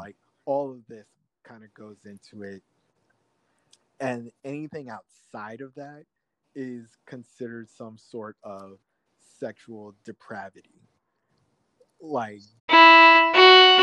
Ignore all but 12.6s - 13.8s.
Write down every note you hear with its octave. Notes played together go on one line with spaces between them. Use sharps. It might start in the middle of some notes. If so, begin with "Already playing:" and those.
E4
F#4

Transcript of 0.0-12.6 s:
Like all of this kind of goes into it. And anything outside of that is considered some sort of sexual depravity. Like